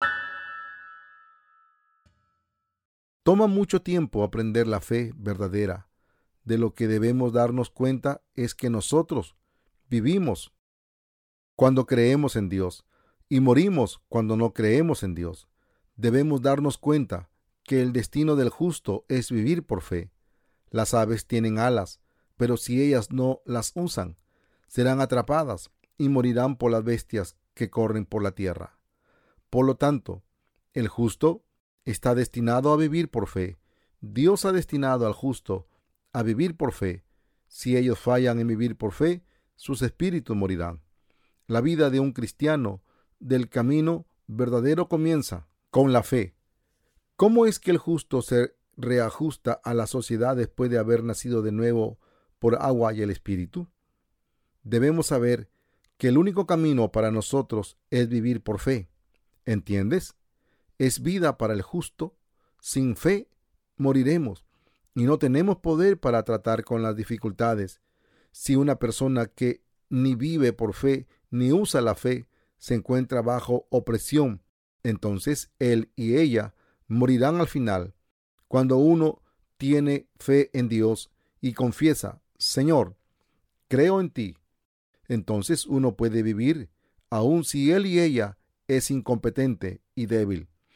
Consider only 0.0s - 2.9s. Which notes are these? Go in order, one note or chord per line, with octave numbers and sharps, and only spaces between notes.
E6 F#6 G#6 A6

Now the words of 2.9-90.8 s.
Toma mucho tiempo aprender la fe verdadera. De lo que debemos darnos cuenta es que nosotros vivimos cuando creemos en Dios y morimos cuando no creemos en Dios debemos darnos cuenta que el destino del justo es vivir por fe. Las aves tienen alas, pero si ellas no las usan, serán atrapadas y morirán por las bestias que corren por la tierra. Por lo tanto, el justo está destinado a vivir por fe. Dios ha destinado al justo a vivir por fe. Si ellos fallan en vivir por fe, sus espíritus morirán. La vida de un cristiano del camino verdadero comienza con la fe. ¿Cómo es que el justo se reajusta a la sociedad después de haber nacido de nuevo por agua y el Espíritu? Debemos saber que el único camino para nosotros es vivir por fe. ¿Entiendes? Es vida para el justo. Sin fe moriremos y no tenemos poder para tratar con las dificultades. Si una persona que ni vive por fe ni usa la fe se encuentra bajo opresión entonces él y ella morirán al final. Cuando uno tiene fe en Dios y confiesa, Señor, creo en ti, entonces uno puede vivir, aun si él y ella es incompetente y débil.